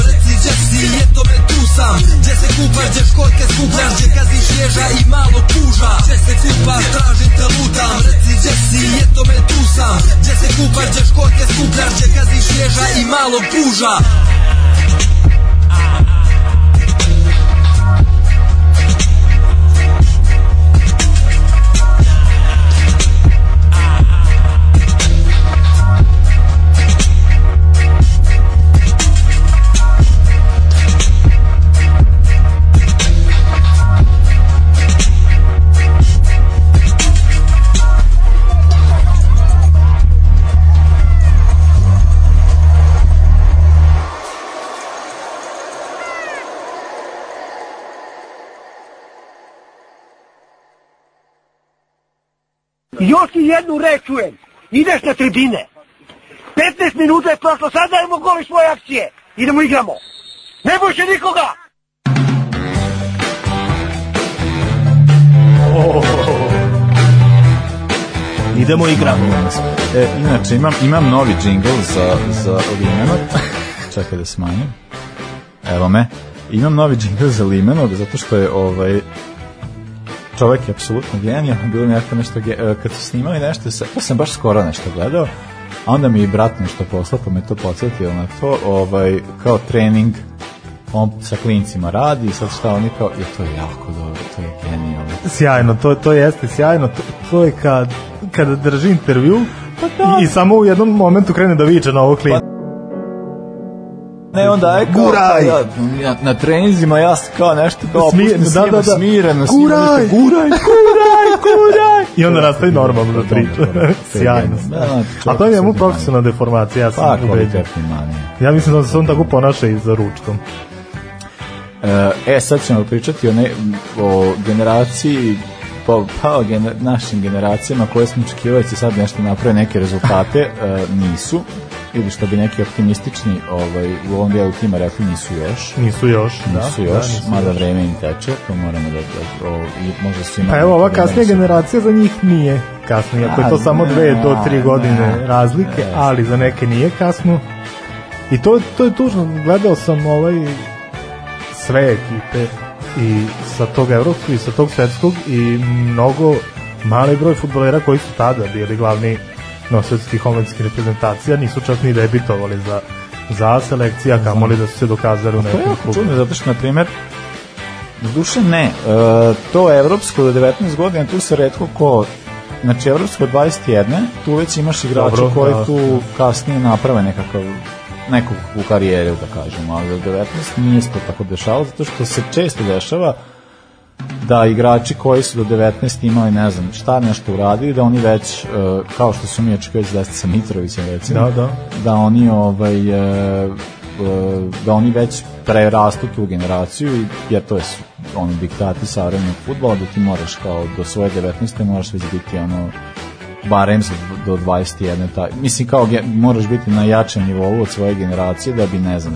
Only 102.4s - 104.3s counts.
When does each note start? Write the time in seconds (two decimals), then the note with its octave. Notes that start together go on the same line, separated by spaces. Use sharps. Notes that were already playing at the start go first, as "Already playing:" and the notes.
Already playing: D3 F#3 A#3 C#4
102.58 D3
102.91 F#3 A#3 C#4
103.23 D3
103.54 F#3 A#3 C#4
103.87 D3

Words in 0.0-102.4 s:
Reci gdje si, eto me tu sam Gdje se kupaš, gdje školjke skupljaš Gdje kaziš ježa i malo puža Gdje se kupaš, tražim te lutam. Reci gdje si, eto me tu sam Gdje se kupaš, gdje školjke skupljaš Gdje kaziš ježa i malo puža Još i jednu reč čujem. Ideš na tribine. 15 minuta je prošlo, sad dajemo gol iz svoje akcije. Idemo igramo. Ne boše nikoga! Idemo igramo. E, inače, imam, imam novi džingl za, za Limenog. Čekaj da smanjim. Evo me. Imam novi džingl za Limenog, zato što je ovaj, čovek je apsolutno genijalan, bilo mi jako nešto, e, kad su snimali nešto, to sam baš skoro nešto gledao, a onda mi je brat nešto poslao, pa me to podsjetio na to, ovaj, kao trening, on sa klincima radi, i sad šta oni kao, je to je jako dobro, to je genijalno. Sjajno, to, to jeste sjajno. To, to je kad, kada drži intervju i, i samo u jednom momentu krene da viče na ovo Pa klince.